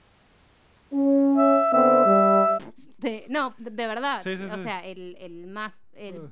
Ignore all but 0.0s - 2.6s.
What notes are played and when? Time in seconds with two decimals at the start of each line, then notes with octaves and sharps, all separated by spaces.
0.93 C#4
1.37 E5
1.73 D3 B3 C4 E5
2.06 G3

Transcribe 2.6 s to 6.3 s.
De- no, de, verdad. Sí, sí, o sí. sea, el, el más, el, Ugh.